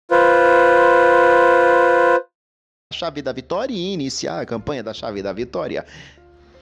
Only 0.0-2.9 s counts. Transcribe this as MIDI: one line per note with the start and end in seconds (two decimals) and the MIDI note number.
0.11 2.16 65
0.11 2.16 71
0.11 2.16 72